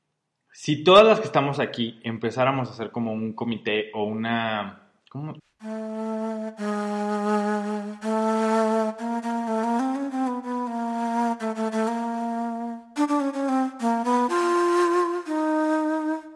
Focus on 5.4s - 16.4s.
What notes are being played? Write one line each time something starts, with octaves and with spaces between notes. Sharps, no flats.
A3
G#3
A3
A#3
A#3
A3
A#3
C4
C#4
C4
B3
B3
A#3
A3
A3
A3
A#3
D4
D4
C#4
C#4
C4
A#3
B3
F4
D#4